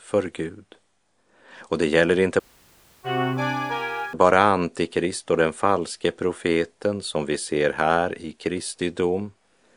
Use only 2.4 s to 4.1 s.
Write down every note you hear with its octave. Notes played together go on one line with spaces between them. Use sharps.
C3 F#4
D4 G#5 D6
F4 G4 A#4 G#5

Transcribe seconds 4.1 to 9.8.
bara Antikrist och den falske profeten som vi ser här i Kristi dom.